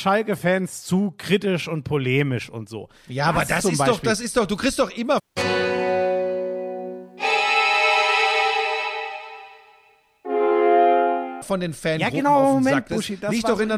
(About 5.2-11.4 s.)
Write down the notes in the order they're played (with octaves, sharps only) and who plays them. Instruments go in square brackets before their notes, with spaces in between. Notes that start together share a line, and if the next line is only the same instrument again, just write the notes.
[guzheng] F#3 B3 B4 A5 B5
[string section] G#4 A4 D#5 G5 B5 E6
[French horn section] C4 F4 G#4